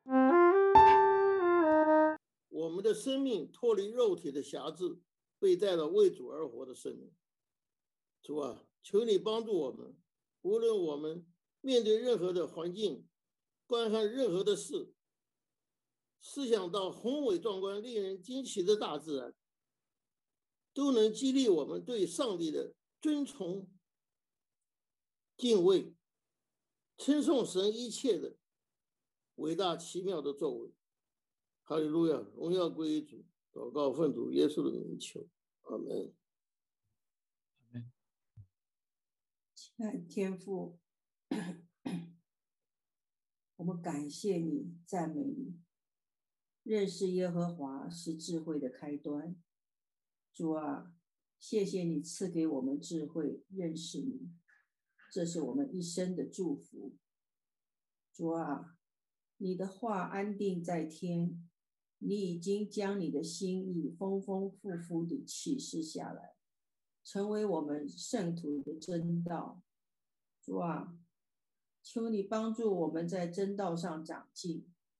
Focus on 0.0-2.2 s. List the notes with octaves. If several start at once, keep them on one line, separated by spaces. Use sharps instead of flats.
C4
F4
G4
G4 A5
F4
D#4
D#4